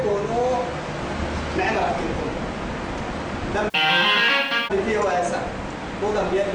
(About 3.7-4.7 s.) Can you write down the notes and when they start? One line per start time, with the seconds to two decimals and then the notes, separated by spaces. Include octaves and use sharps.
3.75 D#3
3.89 F3
4.02 G#3
4.16 A#3
4.29 C#4
4.51 A#3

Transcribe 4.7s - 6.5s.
بتيه ويسا ودم بيد